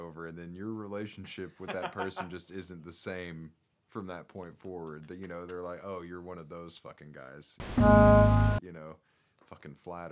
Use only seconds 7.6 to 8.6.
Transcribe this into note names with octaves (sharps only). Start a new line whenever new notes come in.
G#1 G#3 A#3 C4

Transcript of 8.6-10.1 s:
you know, fucking flat